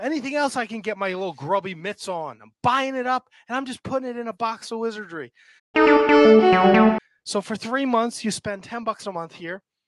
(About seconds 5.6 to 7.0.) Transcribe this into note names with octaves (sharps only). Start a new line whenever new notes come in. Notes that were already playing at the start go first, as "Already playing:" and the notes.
D#4 A4
D4
D4 A4
A3
F#4
F#3
G3
A3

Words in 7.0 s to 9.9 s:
So for three months, you spend 10 bucks a month here.